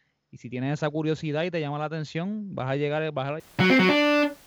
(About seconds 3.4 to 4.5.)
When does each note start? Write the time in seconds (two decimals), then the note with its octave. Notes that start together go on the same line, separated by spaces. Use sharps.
3.60 F#3
3.70 C4
3.79 F#3
3.89 D4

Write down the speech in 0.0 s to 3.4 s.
Y si tienes esa curiosidad y te llama la atención, vas a llegar, vas a